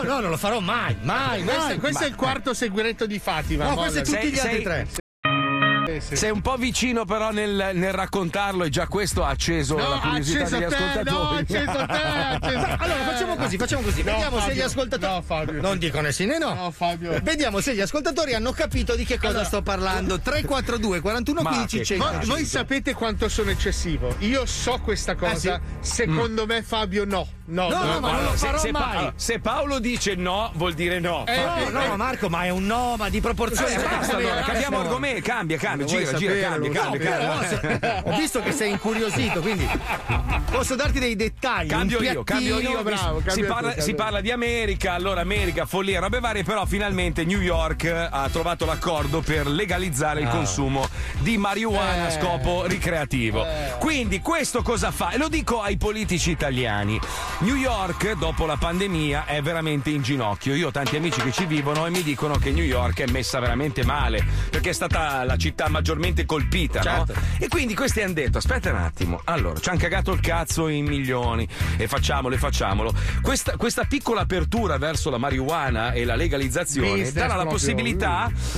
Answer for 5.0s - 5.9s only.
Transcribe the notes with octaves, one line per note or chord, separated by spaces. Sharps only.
C#3 D#5
C#3
G#3 D#5